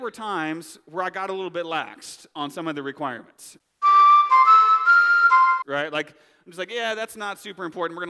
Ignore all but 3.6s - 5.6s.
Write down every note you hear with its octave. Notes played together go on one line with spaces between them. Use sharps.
D6
C6
E6
F6
C6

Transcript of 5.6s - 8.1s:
right? Like, I'm just like, yeah, that's not super important. We're going